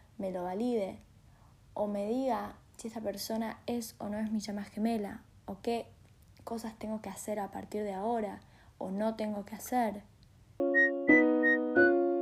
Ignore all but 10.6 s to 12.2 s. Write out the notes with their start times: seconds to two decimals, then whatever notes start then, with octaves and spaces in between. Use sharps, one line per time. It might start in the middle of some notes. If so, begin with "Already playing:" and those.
Already playing: C#4 F4
10.75 A#6
11.08 B3 D#4 B6
11.43 A#6
11.76 C#4 F4 F#6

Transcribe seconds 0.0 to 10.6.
me lo valide o me diga si esa persona es o no es mi llama gemela, o qué cosas tengo que hacer a partir de ahora, o no tengo que hacer.